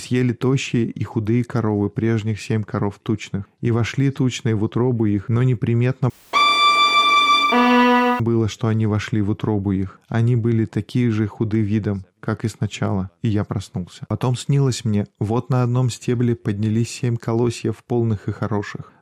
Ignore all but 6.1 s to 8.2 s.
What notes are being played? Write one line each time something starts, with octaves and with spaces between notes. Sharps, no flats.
D6
B3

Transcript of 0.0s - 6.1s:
съели тощие и худые коровы, прежних семь коров тучных. И вошли тучные в утробу их, но неприметно